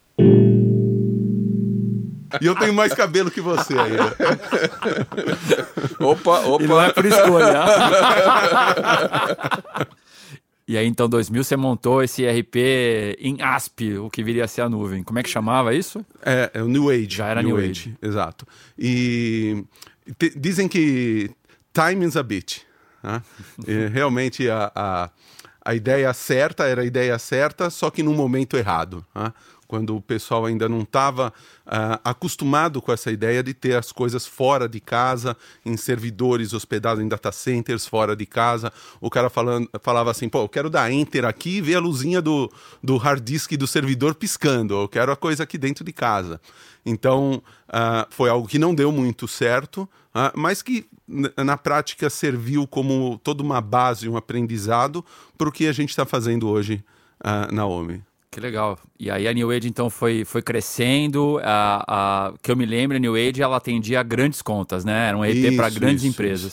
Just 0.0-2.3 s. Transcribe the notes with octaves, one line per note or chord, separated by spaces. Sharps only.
A#2 D3 F3 G3 A3